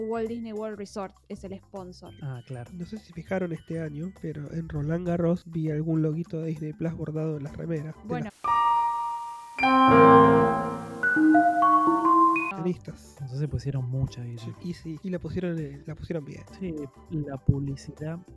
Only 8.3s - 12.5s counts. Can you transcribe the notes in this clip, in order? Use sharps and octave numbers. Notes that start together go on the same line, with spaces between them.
A#5 D6
C4 G5 D7
D1 A1 A#3
F#6
D#4
F5
C#6
E4
C6
D#7